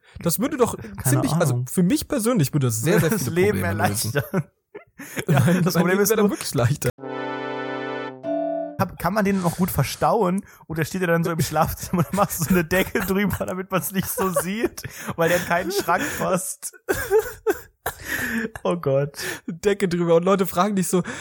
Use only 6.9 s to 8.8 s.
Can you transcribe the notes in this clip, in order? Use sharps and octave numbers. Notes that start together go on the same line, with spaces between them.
C3 D4 A4 B4
F3 D4 E5 F5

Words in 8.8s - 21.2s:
Kann, kann man den noch gut verstauen oder steht er dann so im Schlafzimmer und machst so eine Decke drüber, damit man es nicht so sieht, weil der in keinen Schrank passt. Oh Gott. Decke drüber und Leute fragen dich so,